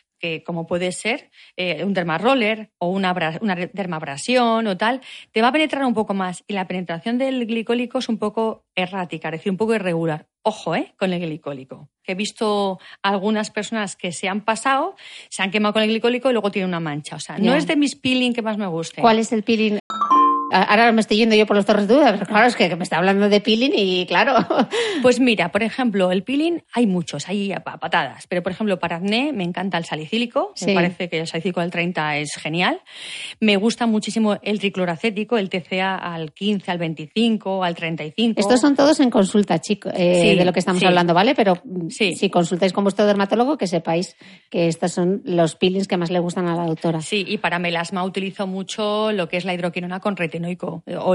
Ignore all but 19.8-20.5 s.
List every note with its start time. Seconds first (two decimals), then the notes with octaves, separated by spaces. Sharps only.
19.90 E6
20.01 D6
20.11 D4 F4 A#4 C6